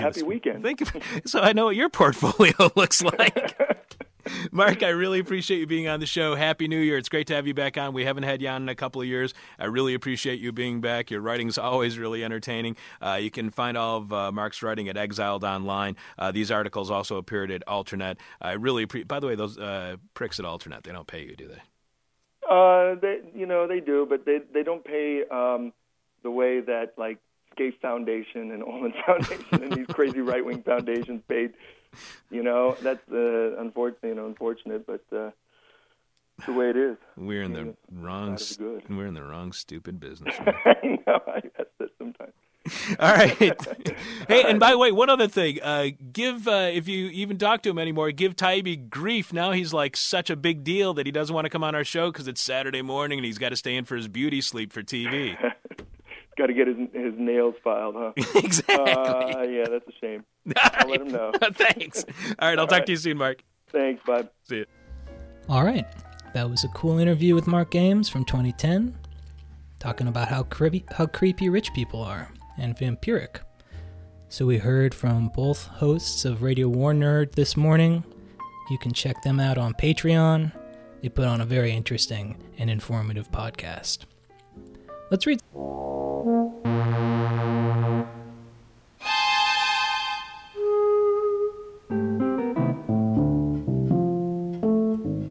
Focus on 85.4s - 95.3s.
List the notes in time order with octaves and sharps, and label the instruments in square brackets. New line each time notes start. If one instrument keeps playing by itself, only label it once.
[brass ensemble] C#2
A#3
[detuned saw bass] A#2
[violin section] G#5 A5 C6 D#6 G6
[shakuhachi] G#4
[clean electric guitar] G#2 A3 G4
C4 G4
B3 A#4
C3 D#3 A3 B3 D#4 E4
[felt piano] A2
D2
C2
F3
A3
G#1